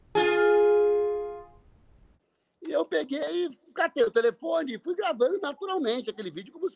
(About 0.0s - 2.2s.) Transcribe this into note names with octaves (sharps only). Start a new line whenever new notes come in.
F4 G#4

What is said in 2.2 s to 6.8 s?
E eu peguei e catei o telefone e fui gravando naturalmente aquele vídeo como se